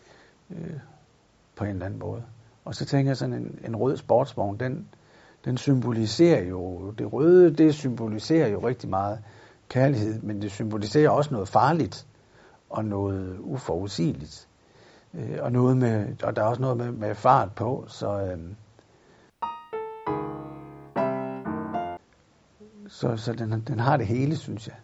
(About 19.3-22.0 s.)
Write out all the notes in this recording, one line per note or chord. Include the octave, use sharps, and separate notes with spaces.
A#5 D#6
A4
C#2 D#3 G#4 B5
C3 G3 E5 B5
F#2 A2 D#3
F2 F5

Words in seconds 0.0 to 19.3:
øh, på en eller anden måde. Og så tænker jeg sådan en, en rød sportsvogn, den, den symboliserer jo, det røde, det symboliserer jo rigtig meget kærlighed, men det symboliserer også noget farligt og noget uforudsigeligt. Øh, og, noget med, og der er også noget med, med fart på, så, øh,